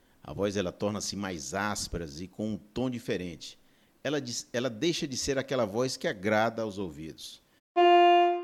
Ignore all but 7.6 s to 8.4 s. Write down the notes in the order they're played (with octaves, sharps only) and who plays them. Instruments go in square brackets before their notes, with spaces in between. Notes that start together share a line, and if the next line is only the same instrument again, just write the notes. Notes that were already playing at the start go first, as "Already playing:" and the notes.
[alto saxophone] F4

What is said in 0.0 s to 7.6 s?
A voz ela torna-se mais áspera e com um tom diferente. Ela, ela deixa de ser aquela voz que agrada aos ouvidos